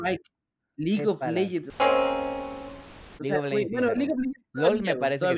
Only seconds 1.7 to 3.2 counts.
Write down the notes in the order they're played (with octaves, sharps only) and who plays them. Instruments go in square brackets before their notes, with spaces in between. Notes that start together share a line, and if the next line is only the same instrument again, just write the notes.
[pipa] G#3 A#3 C4 C#4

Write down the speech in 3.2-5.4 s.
O League sea, of Legends, bueno, cerdo. League of Legends LOL me parece que todavía.